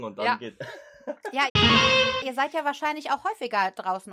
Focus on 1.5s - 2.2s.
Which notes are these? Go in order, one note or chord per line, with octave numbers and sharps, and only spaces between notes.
G#4
A#3
C#5
C5